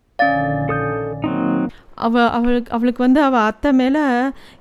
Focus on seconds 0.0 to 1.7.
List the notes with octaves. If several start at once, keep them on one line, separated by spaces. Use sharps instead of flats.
A#1 D3 D#3 C#4 D5 F5 A6
A4 D#6 G6
D#3 F#3 A#3 C4 D#4